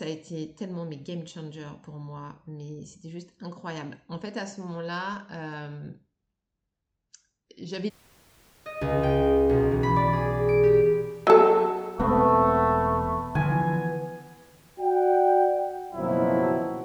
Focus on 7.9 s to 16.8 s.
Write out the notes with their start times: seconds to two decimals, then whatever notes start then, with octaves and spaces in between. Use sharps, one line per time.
8.66 D#5
8.81 C#2
9.03 G5
9.49 B1
9.72 E3
9.83 B5
9.96 D5
10.13 G#4
10.49 D7
10.63 G4
11.27 F#3 A4
12.00 E1 G#3 A3 B3 C4
13.35 D3 E3 F3 G#5
14.79 F#4 D5 F#5 G5
15.93 F#1 B2 D#3 F3 F#3 E4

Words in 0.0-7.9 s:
a été tellement mes game changer pour moi, mais c'était juste incroyable. En fait, à ce moment-là, euh, j'avais